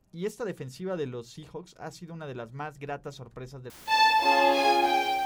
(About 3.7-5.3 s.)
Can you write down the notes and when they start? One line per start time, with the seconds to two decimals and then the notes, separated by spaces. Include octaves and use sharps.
3.88 A5
4.19 C#4 F4 G#4 A5
4.51 G#5
4.83 G5